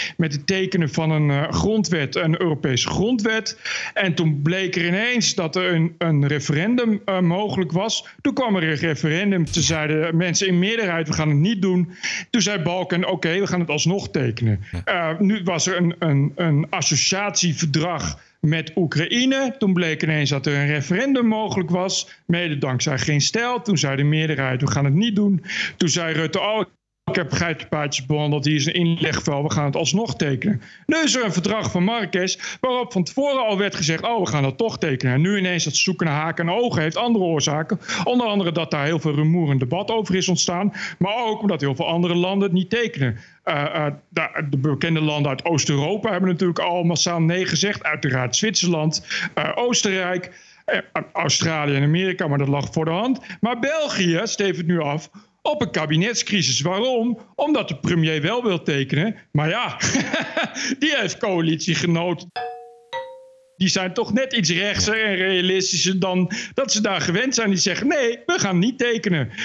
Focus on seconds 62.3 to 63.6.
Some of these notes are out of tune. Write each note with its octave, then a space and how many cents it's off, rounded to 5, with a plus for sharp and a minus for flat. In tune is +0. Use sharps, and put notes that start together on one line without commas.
A#4 +0 F#5 -15
C5 +0 A#5 +0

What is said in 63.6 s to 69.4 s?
Die zijn toch net iets rechtser en realistischer dan dat ze daar gewend zijn. Die zeggen nee, we gaan niet tekenen.